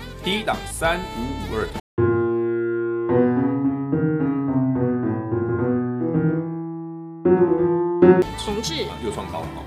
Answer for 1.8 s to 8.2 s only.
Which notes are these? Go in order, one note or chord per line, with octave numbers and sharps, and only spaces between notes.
A#2
B2
C#3
C#3
D#3
C#3
C3
B2
A2
A#2
A#2
B2
E3
D#3
E3
F#3
F3
E3
F3
F#3